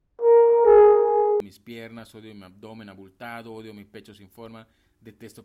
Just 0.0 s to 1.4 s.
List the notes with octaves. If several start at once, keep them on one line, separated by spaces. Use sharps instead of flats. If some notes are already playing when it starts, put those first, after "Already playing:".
A#4
G#4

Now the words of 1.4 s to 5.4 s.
mis piernas, odio mi abdomen abultado, odio mi pecho sin forma, detesto